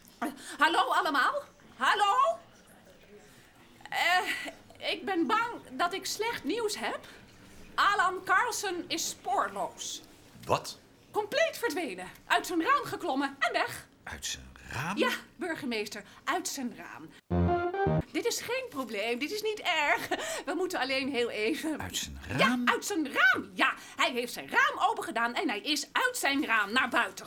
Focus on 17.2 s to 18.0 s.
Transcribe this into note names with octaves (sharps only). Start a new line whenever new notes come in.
F2
F4
G4
D#2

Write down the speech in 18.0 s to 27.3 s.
Dit is geen probleem, dit is niet erg. We moeten alleen heel even... Uit zijn raam? Ja, uit zijn raam. Ja, hij heeft zijn raam open gedaan en hij is uit zijn raam naar buiten